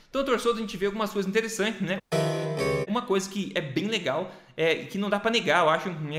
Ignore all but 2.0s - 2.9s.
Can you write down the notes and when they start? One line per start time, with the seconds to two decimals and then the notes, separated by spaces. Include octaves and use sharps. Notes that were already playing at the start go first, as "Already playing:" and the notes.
2.12 D#3 F3 E4 G4 B4
2.57 C#2 G4 C#5